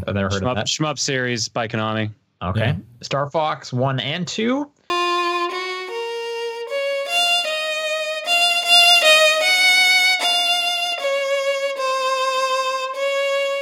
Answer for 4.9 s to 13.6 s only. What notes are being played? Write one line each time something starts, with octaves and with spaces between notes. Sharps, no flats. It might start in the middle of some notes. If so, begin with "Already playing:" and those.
Already playing: F4
F#4
A#4
C#5
F5
D#5
F5
F5
D#5
F#5
F5
C#5
C5
C#5